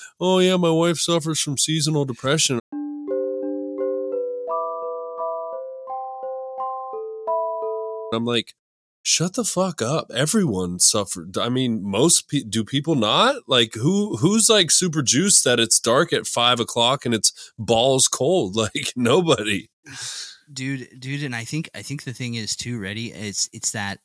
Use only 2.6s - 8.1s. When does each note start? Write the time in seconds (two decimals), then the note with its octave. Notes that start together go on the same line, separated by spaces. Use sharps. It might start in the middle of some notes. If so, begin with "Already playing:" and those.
2.72 D4
3.08 G4 C5
3.43 D4
3.78 G4 C5
4.12 B4
4.47 E5 B5 D6
4.82 B4
5.18 E5 B5 D6
5.53 C5
5.87 G5 C6
6.23 C5
6.58 G5 C6
6.93 A4
7.27 E5 B5
7.62 A4